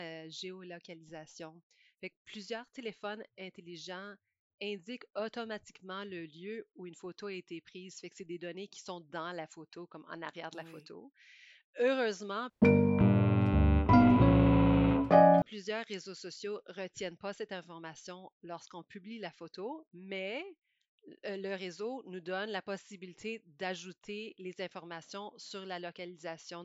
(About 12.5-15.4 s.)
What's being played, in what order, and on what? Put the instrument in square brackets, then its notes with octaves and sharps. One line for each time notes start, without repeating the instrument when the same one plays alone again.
[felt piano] G1 A#4 D7
[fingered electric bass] G2 [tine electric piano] A#2
[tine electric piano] D2
[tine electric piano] G1 D#4 F5 [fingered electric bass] G2 A#2 B3 [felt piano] B5
[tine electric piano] C2 F3 C#5 [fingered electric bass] A#2 C#4
[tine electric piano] F3 C#4 F#5 [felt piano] D5 D#5 G#5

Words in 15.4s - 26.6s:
plusieurs réseaux sociaux retiennent pas cette information lorsqu'on publie la photo, mais le réseau nous donne la possibilité d'ajouter les informations sur la localisation